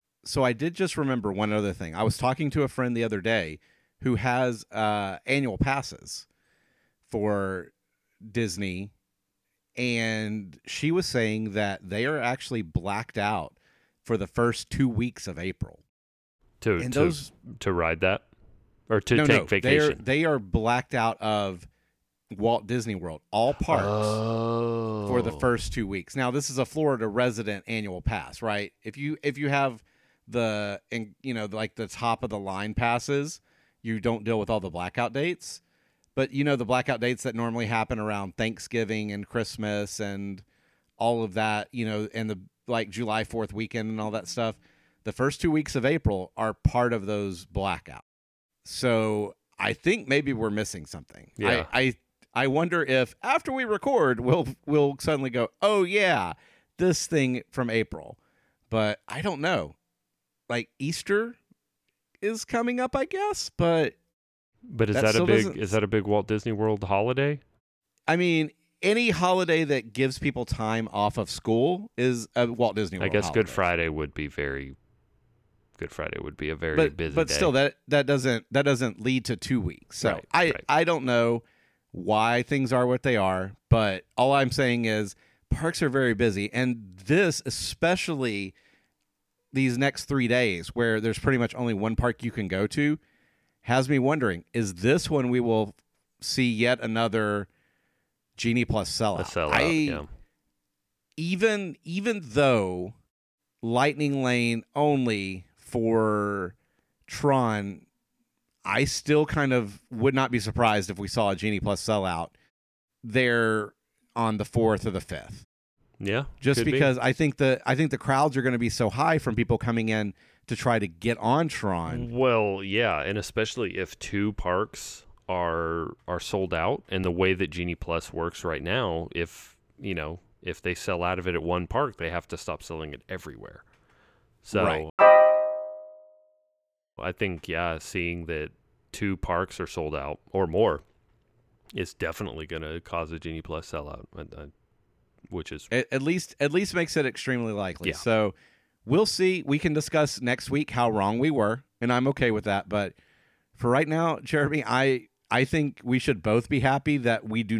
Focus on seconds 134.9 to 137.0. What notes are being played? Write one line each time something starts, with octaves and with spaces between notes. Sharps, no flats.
C5 D#5 G5 B5 D6 E6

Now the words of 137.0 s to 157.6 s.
I think yeah, seeing that two parks are sold out or more is definitely going to cause a Genie Plus sellout, I- I- which is at, at least at least makes it extremely likely. Yeah. So we'll see. We can discuss next week how wrong we were, and I'm okay with that. But for right now, Jeremy, I I think we should both be happy that we do